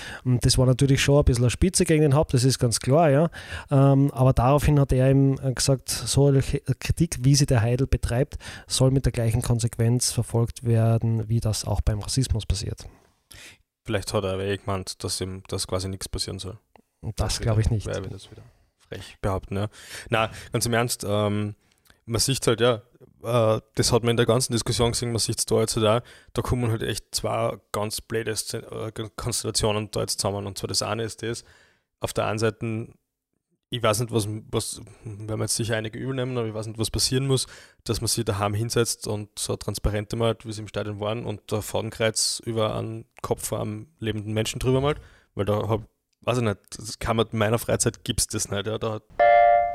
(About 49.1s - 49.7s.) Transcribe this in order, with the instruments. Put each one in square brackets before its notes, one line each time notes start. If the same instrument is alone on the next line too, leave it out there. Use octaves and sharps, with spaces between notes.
[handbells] D5 F5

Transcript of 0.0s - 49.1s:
Und das war natürlich schon ein bisschen eine Spitze gegen den Haupt, das ist ganz klar, ja. Ähm, aber daraufhin hat er ihm gesagt, so eine Kritik, wie sie der Heidel betreibt, soll mit der gleichen Konsequenz verfolgt werden, wie das auch beim Rassismus passiert. Vielleicht hat er aber eh gemeint, dass ihm das quasi nichts passieren soll. Und das glaube ich nicht. Wer wird das wieder frech behaupten, ja. Na, ganz im Ernst, ähm, man sieht halt, ja, äh, das hat man in der ganzen Diskussion gesehen, man sieht es da jetzt halt auch, da kommen halt echt zwei ganz blöde äh, Konstellationen da jetzt zusammen. Und zwar das eine ist das, auf der einen Seite ich weiß nicht, was, was, werden wir jetzt sicher einige übernehmen, aber ich weiß nicht, was passieren muss, dass man sich daheim hinsetzt und so Transparente malt, wie sie im Stadion waren, und der Fadenkreuz über einen Kopf von einem lebenden Menschen drüber malt, weil da hab, weiß ich nicht, das kann man in meiner Freizeit gibt es das nicht, ja, da,